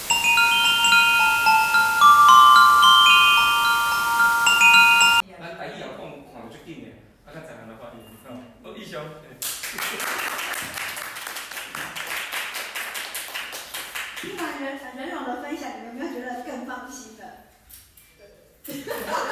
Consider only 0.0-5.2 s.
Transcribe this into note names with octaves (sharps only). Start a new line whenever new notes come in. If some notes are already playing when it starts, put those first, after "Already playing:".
A#5 F7
D#7
F6 F7
G7
A#5 F7
F7
F6 D#7
A5
A5
F6
D6
C6
F6
C6 G7
D#7
F6 F7
A#5
F6
A#5
F6
A#5 F7
D#7
F6 F7
A#5 F7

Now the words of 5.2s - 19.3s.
咱台语也讲看得出紧的，啊，较知影咱发音。好，以上。听完任任勇的分享，你们有没有觉得更放心了？